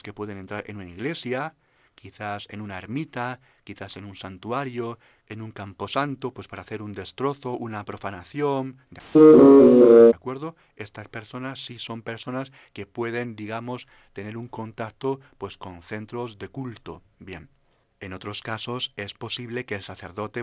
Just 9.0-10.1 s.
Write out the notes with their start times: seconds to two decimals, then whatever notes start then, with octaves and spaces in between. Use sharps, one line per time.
9.15 D#3
9.32 B2
9.37 C#3
9.59 B2
9.82 A#2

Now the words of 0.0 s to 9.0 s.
que pueden entrar en una iglesia, quizás en una ermita, quizás en un santuario, en un camposanto, pues para hacer un destrozo, una profanación, ¿de